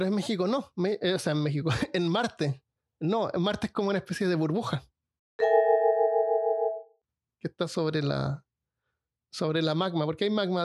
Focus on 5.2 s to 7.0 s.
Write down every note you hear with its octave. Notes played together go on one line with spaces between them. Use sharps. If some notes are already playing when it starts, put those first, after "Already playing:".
A4 A#4 E5 G5 G#5